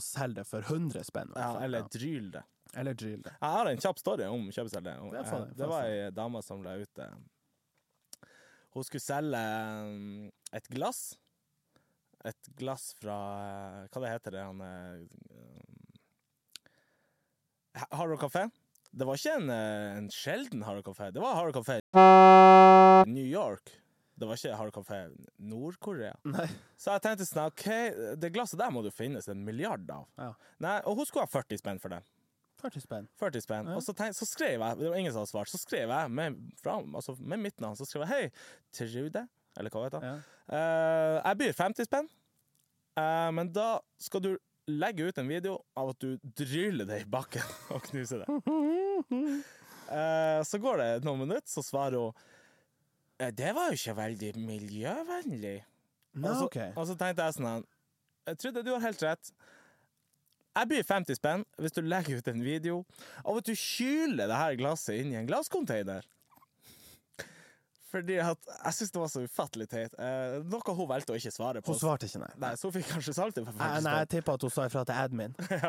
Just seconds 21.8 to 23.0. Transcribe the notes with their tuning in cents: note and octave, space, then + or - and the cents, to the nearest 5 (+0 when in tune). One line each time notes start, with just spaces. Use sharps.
F#3 +35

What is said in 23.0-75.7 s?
New York. Det var ikke Hard Café Nord-Korea. Så jeg tenkte sånn OK, det glasset der må det finnes en milliard av. Ja. Nei, og hun skulle ha 40 spenn for det. 40 spenn. 40 spenn. Og så, tenkte, så skrev jeg, det var ingen som hadde svart, så skrev jeg med, fra, altså med mitt navn, så skrev jeg hei, Trude, eller hva vet jeg. Uh, jeg byr 50 spenn, uh, men da skal du legge ut en video av at du dryller det i bakken og knuser det. Uh, så går det noen minutter, så svarer hun «Eh, det var jo ikke veldig miljøvennlig. Nei, og, så, okay. og så tenkte jeg sånn Jeg trodde du har helt rett. Jeg byr 50 spenn hvis du legger ut en video av at du kyler det her glasset inn i en glasscontainer. Fordi at Jeg syns det var så ufattelig teit. Eh, noe hun valgte å ikke svare på. Hun svarte ikke, nei. Nei, så fikk kanskje for Nei, 50 nei, jeg tipper at hun sa ifra til admin.